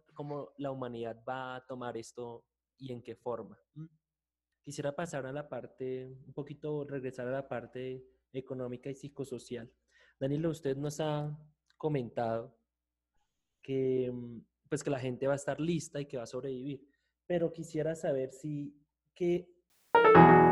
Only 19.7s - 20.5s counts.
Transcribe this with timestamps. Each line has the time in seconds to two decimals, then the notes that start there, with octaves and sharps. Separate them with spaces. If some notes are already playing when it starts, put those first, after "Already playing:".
19.95 A#4
20.05 A4
20.15 E2 B2 F#3 F#4 G#4
20.29 F#4 G#4